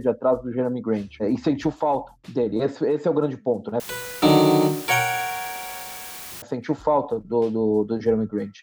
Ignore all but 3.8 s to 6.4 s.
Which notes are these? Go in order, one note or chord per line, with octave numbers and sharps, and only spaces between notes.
B4
D3 D#3 F#3
A#4 C#5 F#5 G5 A#5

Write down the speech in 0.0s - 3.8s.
de atraso do Jeremy Grant. É, e sentiu falta dele. Esse, esse, é o grande ponto, né?